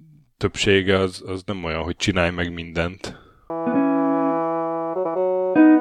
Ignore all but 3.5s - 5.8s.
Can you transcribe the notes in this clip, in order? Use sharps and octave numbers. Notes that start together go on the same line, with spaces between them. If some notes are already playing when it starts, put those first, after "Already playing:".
Already playing: E3
B3
C#4
F#3
E3
F#3
B3 D#4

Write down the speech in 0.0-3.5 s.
többsége az, az nem olyan, hogy csinálj meg mindent.